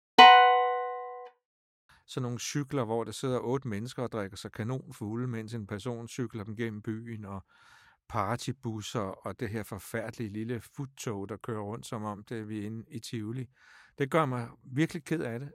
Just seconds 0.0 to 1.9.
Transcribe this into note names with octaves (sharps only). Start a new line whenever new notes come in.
B4 F#5 A#5 C6